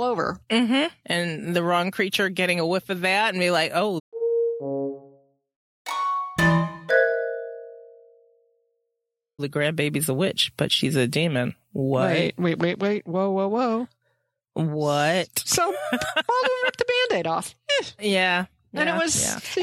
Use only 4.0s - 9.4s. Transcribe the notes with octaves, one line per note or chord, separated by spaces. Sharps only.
A#4
C#3
F#5 A#5 C#6
E3 D5 D#5 C6
A#4 C5 D#5 E5 F#6 G#6